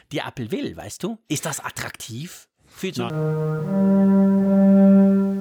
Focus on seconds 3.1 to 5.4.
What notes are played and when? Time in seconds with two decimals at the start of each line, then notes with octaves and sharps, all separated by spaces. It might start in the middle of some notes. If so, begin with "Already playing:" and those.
Already playing: D#3
3.63 G3
4.42 G3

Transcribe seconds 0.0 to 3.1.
die Apple will, weißt du? Ist das attraktiv? Für so Nein.